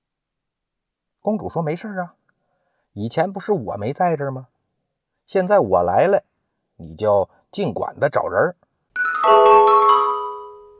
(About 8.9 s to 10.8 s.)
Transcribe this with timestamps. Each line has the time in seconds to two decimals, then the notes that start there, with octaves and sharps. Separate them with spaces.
8.96 F#6
9.05 E6
9.15 D#6
9.23 G#4 B4 E5 A5 C#6
9.46 A5 C#6
9.67 C#6 E6
9.82 C#6
9.89 B5 D#6